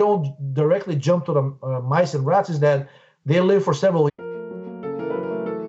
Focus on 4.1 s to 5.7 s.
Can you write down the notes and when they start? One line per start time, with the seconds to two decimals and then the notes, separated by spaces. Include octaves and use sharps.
4.18 F3 A#4
4.34 A3
4.51 F#3
4.66 A#3
4.83 C#3 A4
4.99 E3 A#4
5.10 F#3 B4
5.23 A#4
5.31 A3
5.46 E3 A4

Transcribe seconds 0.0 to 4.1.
don't directly jump to the uh, mice and rats is that they live for several